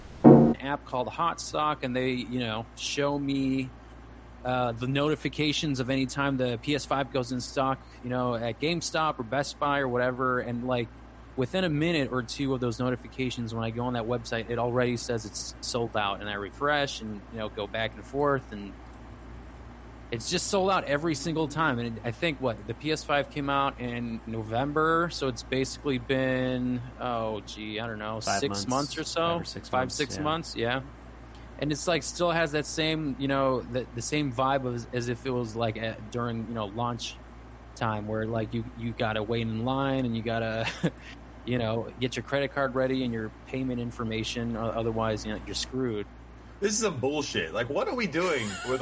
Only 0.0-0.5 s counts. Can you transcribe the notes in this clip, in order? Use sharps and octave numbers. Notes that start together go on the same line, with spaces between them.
D3 F3 A#3 D#4 F#4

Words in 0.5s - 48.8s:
app called Hotstock, and they, you know, show me uh, the notifications of any time the PS5 goes in stock, you know, at GameStop or Best Buy or whatever, and like within a minute or two of those notifications, when I go on that website, it already says it's sold out, and I refresh and you know go back and forth, and it's just sold out every single time. And I think what the PS5 came out in November, so it's basically been oh gee, I don't know, Five six months, months, or so, five or six five months, six yeah. months, yeah. and it's like still has that same you know the, the same vibe as, as if it was like at, during you know launch time where like you you gotta wait in line and you gotta you know get your credit card ready and your payment information otherwise you know you're screwed this is some bullshit. Like, what are we doing with